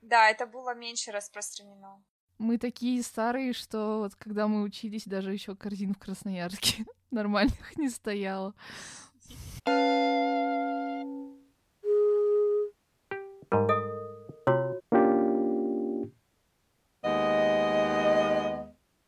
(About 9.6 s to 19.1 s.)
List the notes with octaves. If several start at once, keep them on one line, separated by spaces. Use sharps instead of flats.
C#4 B4 F5 A5
G#4
G4
G#2 G3 A#4
A4 D#5 D#6
C3 F4 F#4 C#5
A#3 C#4 D4 F4 G4
D#2 G#3 B3 D#5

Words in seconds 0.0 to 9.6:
Да, это было меньше распространено. Мы такие старые, что вот когда мы учились, даже еще корзин в Красноярске нормальных не стояло.